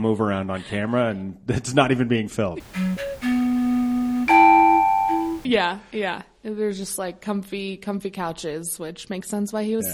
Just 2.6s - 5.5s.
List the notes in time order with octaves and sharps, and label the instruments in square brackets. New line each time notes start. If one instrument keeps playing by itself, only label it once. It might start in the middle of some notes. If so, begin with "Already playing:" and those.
[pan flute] F#3
C#5
B3
[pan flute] E4 [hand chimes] G5 A5 D7
[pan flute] E4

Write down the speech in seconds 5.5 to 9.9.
Yeah, yeah. There's just like comfy, comfy couches, which makes sense why he was Yeah.